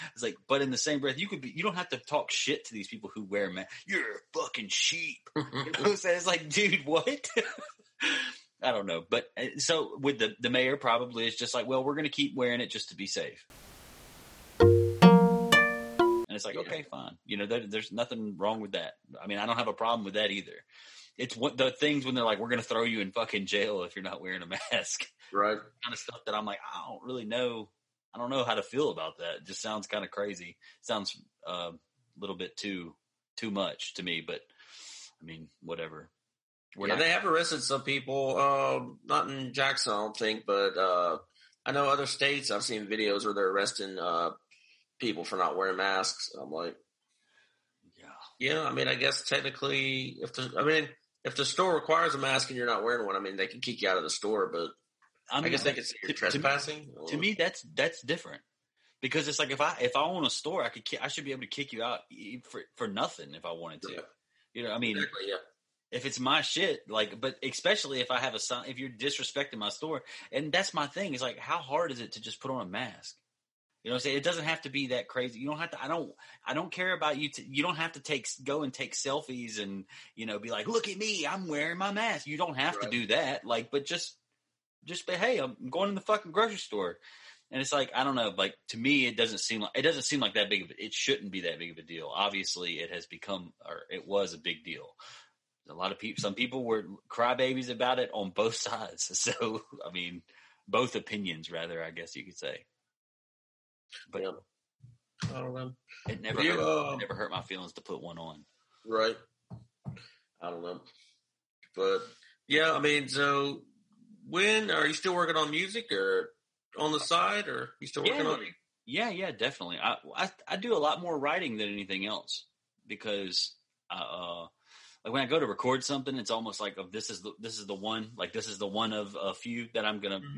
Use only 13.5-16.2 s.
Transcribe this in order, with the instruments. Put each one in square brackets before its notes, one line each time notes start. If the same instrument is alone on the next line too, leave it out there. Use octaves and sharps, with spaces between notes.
[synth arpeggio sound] G2 F4 A#4
[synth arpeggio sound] F3 F#3 [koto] A#3
[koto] D5
[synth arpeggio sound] F4 B5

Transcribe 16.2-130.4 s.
And it's like, yeah. okay, fine. You know, there, there's nothing wrong with that. I mean, I don't have a problem with that either it's what the things when they're like, we're going to throw you in fucking jail if you're not wearing a mask. Right. kind of stuff that I'm like, I don't really know. I don't know how to feel about that. It just sounds kind of crazy. Sounds uh, a little bit too too much to me, but I mean, whatever. We're yeah, not- they have arrested some people. Uh, not in Jackson, I don't think, but uh, I know other states. I've seen videos where they're arresting uh, people for not wearing masks. I'm like, yeah, yeah. I mean, I guess technically, if the, I mean, if the store requires a mask and you're not wearing one, I mean, they can kick you out of the store, but I, mean, I guess they could say you're trespassing. To, to, me, that's that's different because it's like if I if I own a store, I could I should be able to kick you out for for nothing if I wanted to. Yeah. You know, I mean, exactly, yeah. If it's my shit, like, but especially if I have a sign, if you're disrespecting my store, and that's my thing. Is like, how hard is it to just put on a mask? You know what I'm saying? It doesn't have to be that crazy. You don't have to, I don't, I don't care about you. To, you don't have to take, go and take selfies and, you know, be like, look at me, I'm wearing my mask. You don't have right. to do that. Like, but just, just be, hey, I'm going to the fucking grocery store. And it's like, I don't know, like to me, it doesn't seem like, it doesn't seem like that big of a, it shouldn't be that big of a deal. Obviously it has become, or it was a big deal. A lot of people, some people were crybabies about it on both sides. So, I mean, both opinions rather, I guess you could say. But yeah. I don't know. It never hurt, uh, never hurt my feelings to put one on. Right. I don't know. But yeah, I mean, so when are you still working on music or on the side or you still working yeah, on it? Yeah, yeah, definitely. I, I, I do a lot more writing than anything else because uh, like when I go to record something, it's almost like of this is the this is the one like this is the one of a few that I'm gonna mm-hmm.